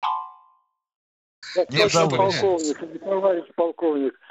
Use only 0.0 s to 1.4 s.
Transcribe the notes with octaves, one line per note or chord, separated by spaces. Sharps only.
F#5 G#5 A5 B5 C6 D6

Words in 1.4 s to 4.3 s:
Не Господин давай. полковник, товарищ полковник,